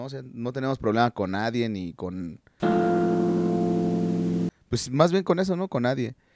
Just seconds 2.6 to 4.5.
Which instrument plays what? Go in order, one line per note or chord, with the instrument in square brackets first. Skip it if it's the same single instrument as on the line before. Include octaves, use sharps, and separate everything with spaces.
[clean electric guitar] F2 A2 G#3 F4 A4 F5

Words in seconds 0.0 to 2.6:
O sea, no tenemos problema con nadie ni con,